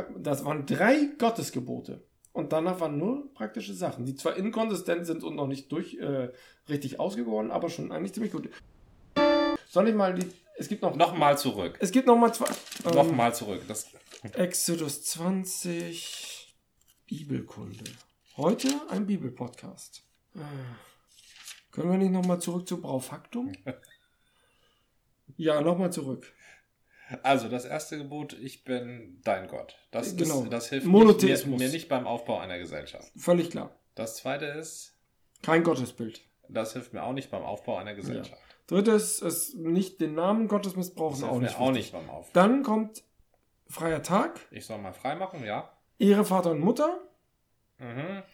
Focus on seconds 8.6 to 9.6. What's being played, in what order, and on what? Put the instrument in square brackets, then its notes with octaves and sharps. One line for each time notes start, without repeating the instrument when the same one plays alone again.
[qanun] C#4 D4 E4 [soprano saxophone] D5